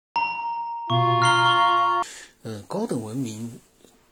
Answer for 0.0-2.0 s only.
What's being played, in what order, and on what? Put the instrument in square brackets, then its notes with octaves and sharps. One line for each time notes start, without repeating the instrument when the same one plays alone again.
[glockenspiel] A#5
[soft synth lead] B2 [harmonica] F4 [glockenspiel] C#6
[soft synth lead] A#5 [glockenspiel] F6 C7 G7
[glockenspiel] C#6